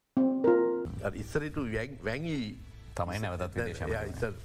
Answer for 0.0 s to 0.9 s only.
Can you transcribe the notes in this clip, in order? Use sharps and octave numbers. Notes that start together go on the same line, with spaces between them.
C4
F4 A#4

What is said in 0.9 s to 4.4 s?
ඉස්සරට වැැඟී තමයි නැවතත් විදේශ ඉස